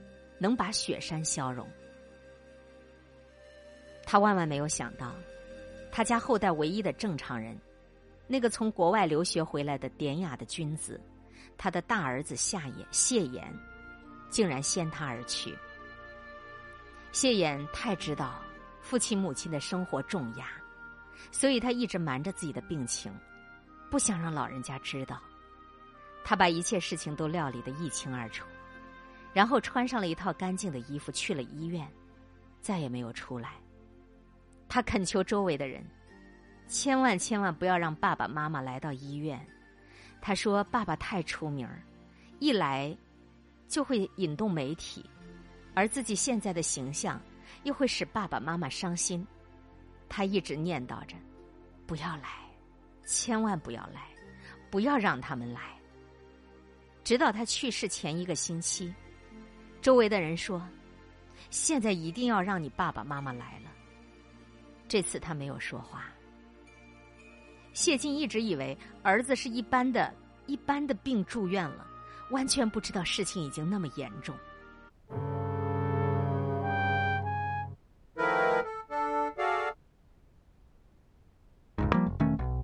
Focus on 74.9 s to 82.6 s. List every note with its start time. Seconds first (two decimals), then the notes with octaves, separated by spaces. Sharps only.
75.11 G2 C#3 A4
76.63 G5
77.25 G#5
78.18 D#3 F3 A3 E4 A#4 B4
78.64 A4
78.90 D4 A4
79.38 F#4 G#4 A4 D5 F5
81.78 F1 C#2 G#2
81.93 F3 G3 A#3
82.07 F1
82.20 E1 D#3 A3 C#4
82.39 B1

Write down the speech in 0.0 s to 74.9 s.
能把雪山消融。他万万没有想到，他家后代唯一的正常人，那个从国外留学回来的典雅的君子。他的大儿子夏衍谢衍，竟然先他而去。谢衍太知道父亲母亲的生活重压，所以他一直瞒着自己的病情，不想让老人家知道。他把一切事情都料理的一清二楚，然后穿上了一套干净的衣服去了医院，再也没有出来。他恳求周围的人，千万千万不要让爸爸妈妈来到医院。他说：“爸爸太出名儿，一来就会引动媒体，而自己现在的形象又会使爸爸妈妈伤心。”他一直念叨着：“不要来，千万不要来，不要让他们来。”直到他去世前一个星期，周围的人说：“现在一定要让你爸爸妈妈来了。”这次他没有说话。谢晋一直以为儿子是一般的、一般的病住院了，完全不知道事情已经那么严重。